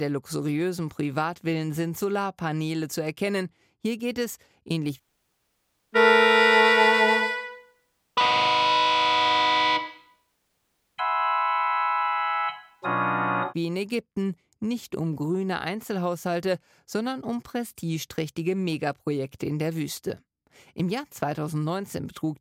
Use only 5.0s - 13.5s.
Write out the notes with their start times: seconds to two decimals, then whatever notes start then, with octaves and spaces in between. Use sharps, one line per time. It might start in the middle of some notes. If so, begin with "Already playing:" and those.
5.95 A3 A#4 B4
8.18 D#4 B4
10.99 E5 F#5 G#5 B5 C6 E6
12.84 B2 F#3 C#4 D4 F4 D#6